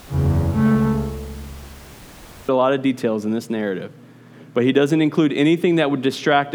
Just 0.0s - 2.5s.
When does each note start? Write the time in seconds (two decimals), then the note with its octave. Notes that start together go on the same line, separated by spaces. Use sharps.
0.11 F#1 E2 C#3
0.55 C#2 C#3 A3